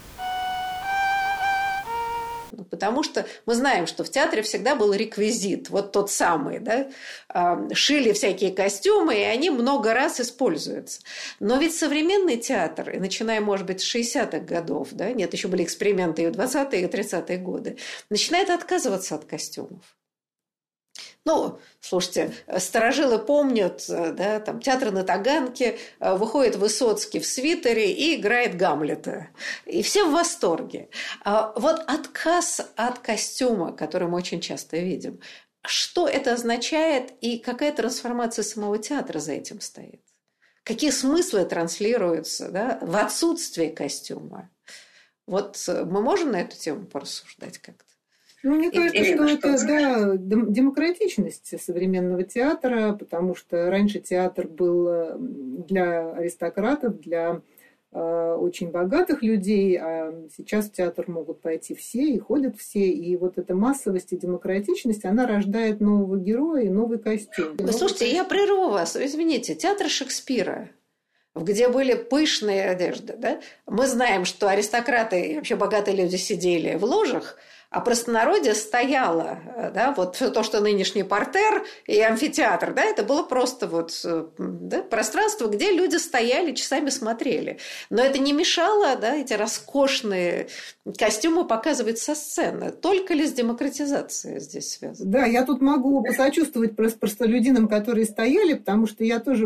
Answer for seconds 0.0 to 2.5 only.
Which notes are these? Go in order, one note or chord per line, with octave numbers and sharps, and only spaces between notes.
F#5
G5
G5
A#4